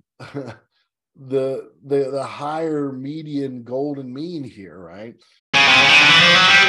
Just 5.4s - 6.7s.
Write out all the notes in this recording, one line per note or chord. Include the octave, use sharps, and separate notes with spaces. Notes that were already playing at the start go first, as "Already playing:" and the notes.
C#3
C3
C#3
D#3
D3
E3
F3
F#3
G3